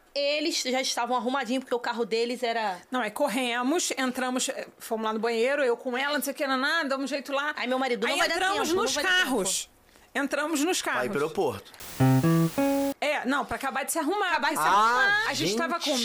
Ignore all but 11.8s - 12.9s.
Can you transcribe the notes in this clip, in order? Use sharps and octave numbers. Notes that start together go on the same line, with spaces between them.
C3
E3
C#4